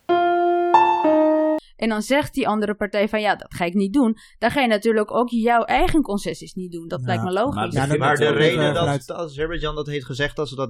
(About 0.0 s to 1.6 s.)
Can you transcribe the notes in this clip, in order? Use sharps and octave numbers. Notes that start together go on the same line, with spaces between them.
F4
A5
D#4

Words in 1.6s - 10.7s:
en dan zegt die andere partij van ja, dat ga ik niet doen, dan ga je natuurlijk ook jouw eigen concessies niet doen. Dat Ja, lijkt me maar logisch. Ja, begint Maar de reden dat, vanuit- dat Azerbeidzjan dat heeft gezegd dat ze dat